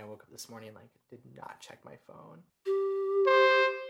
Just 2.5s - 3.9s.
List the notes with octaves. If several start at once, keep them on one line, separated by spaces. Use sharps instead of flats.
G4
C5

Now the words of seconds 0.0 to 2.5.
woke up this morning and like did not check my phone